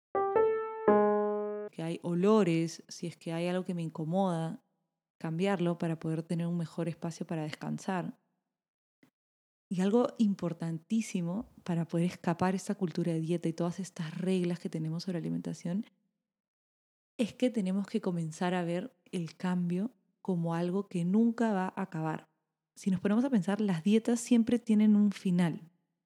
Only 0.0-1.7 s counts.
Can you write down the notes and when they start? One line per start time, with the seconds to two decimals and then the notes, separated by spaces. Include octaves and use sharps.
0.15 G4
0.36 A4
0.88 G#3